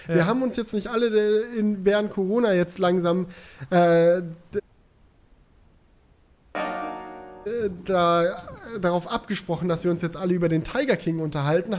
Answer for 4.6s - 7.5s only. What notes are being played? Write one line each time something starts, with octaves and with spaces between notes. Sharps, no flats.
F#3 A#3 D4 D#4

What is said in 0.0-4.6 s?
Ja. Wir haben uns jetzt nicht alle in, während Corona jetzt langsam äh,